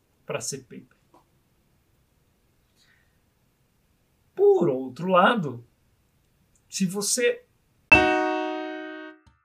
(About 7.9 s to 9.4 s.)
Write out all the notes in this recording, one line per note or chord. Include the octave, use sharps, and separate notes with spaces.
D#4 F#4 E7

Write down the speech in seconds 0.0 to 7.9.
Para ser paper. Por outro lado, se você